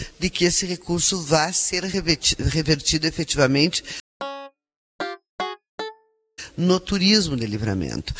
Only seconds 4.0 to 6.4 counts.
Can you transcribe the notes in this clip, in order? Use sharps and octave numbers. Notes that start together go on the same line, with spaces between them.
C#4
F4 G4
F#4 G#4
A4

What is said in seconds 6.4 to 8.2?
no turismo de livramento.